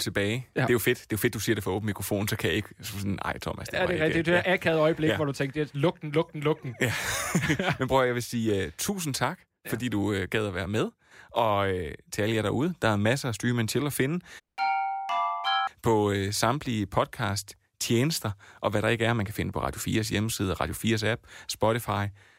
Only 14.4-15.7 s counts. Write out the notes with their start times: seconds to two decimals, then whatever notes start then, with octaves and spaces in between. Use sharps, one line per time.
14.58 G5 A#5 F6 C#7
15.09 F5 A5 B5 D6
15.44 G5 C6 E6 F6 G#6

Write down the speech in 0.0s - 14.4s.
tilbage. Ja. Ja. Det er jo fedt. Det er jo fedt, du siger det for åben mikrofon, så kan jeg ikke så sådan, ej Thomas, det Ja, det er ikke rigtigt. Det er et akavet øjeblik, ja. hvor du tænkte, det luk den, luk den, luk den. Ja. Men prøv at jeg vil sige uh, tusind tak, fordi du øh, gad at være med. Og øh, til alle jer derude, der er masser af Stream and Chill at finde